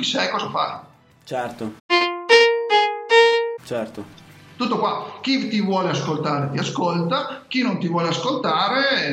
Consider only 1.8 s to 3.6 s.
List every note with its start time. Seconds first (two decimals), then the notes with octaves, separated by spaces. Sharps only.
1.90 F4
2.30 A#4
2.70 G#4
3.10 A#4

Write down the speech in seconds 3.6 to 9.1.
certo. Tutto qua. Chi ti vuole ascoltare ti ascolta, chi non ti vuole ascoltare